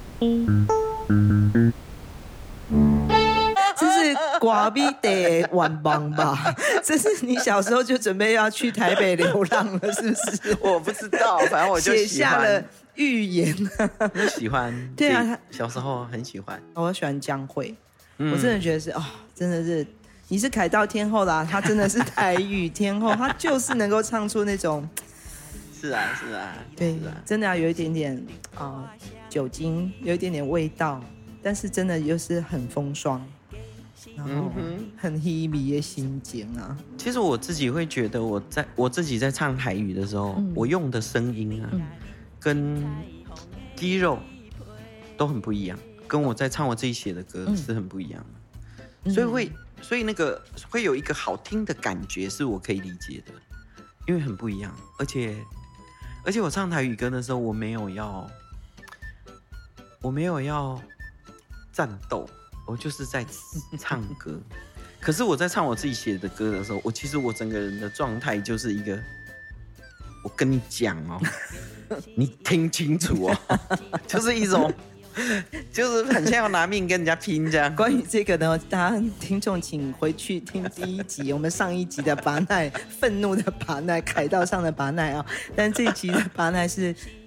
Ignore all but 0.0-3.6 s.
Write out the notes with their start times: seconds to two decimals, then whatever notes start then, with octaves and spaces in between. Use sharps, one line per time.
0.22 A#3
0.48 G#2
0.69 A4
1.10 G#2
1.30 G#2
1.55 A#2
2.72 D2
3.11 A4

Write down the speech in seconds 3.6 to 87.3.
这是瓜逼的晚帮吧？这是你小时候就准备要去台北流浪了，是不是？我不知道，反正我就写下了预言。我喜欢，对啊，小时候很喜欢。我喜欢江蕙，我真的觉得是哦，真的是。你是凯道天后啦，她真的是台语天后，她就是能够唱出那种，是啊是啊，对，啊、真的要有一点点啊、呃、酒精，有一点点味道，但是真的又是很风霜，然后很稀微的心情啊。其实我自己会觉得，我在我自己在唱台语的时候，嗯、我用的声音啊，嗯、跟肌肉都很不一样，跟我在唱我自己写的歌是很不一样的，嗯、所以会。所以那个会有一个好听的感觉，是我可以理解的，因为很不一样。而且，而且我唱台语歌的时候，我没有要，我没有要战斗，我就是在唱歌。可是我在唱我自己写的歌的时候，我其实我整个人的状态就是一个，我跟你讲哦，你听清楚哦，就是一种。就是很像要拿命跟人家拼这样。关于这个呢，大家听众请回去听第一集，我们上一集的巴奈，愤怒的巴奈，凯道上的巴奈啊。但这一集的巴奈是